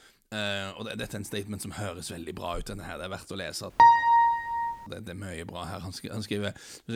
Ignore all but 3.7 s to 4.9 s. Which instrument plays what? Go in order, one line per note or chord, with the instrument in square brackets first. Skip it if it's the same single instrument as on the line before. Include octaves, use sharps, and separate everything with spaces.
[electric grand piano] A#5